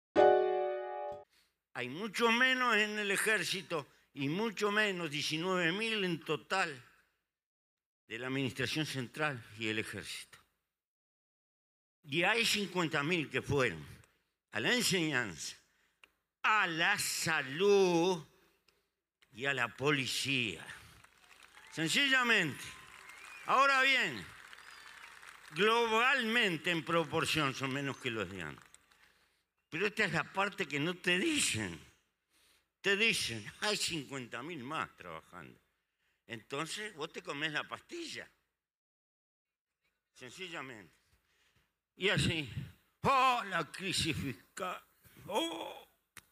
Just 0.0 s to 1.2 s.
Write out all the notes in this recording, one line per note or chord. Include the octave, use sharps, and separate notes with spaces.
F#4 G#4 D5 D#5 F#5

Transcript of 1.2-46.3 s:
Hay mucho menos en el ejército y mucho menos, 19.000 en total, de la Administración Central y el ejército. Y hay 50.000 que fueron a la enseñanza, a la salud y a la policía. Sencillamente. Ahora bien, globalmente en proporción son menos que los de antes. Pero esta es la parte que no te dicen. Te dicen, hay 50.000 más trabajando. Entonces vos te comes la pastilla. Sencillamente. Y así, ¡oh, la crisis fiscal! ¡Oh,